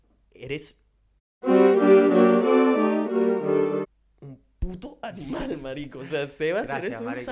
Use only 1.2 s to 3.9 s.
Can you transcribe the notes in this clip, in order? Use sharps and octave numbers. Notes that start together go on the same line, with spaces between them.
G3 C4 F#4
G3 A#3 D4 G4
F#3 A#3 D4 G4
C4 F#4 A4 D5
A3 D#4 G4
G3 A#3 F#4 A#4
D#3 G3 D4 A4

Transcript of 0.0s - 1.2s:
eres